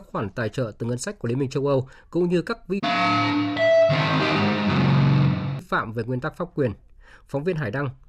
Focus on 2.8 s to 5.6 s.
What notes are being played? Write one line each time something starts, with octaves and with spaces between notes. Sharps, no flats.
D4 F5
E5
D#3 C4
D#3 G4
G#2
C#2 F#2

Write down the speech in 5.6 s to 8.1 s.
phạm về nguyên tắc pháp quyền. Phóng viên Hải Đăng,